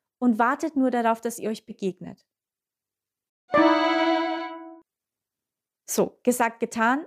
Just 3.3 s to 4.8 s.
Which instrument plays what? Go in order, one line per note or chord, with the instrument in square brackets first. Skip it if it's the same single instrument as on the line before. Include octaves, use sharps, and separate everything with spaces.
[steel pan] D#4 D5 [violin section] E4 F#5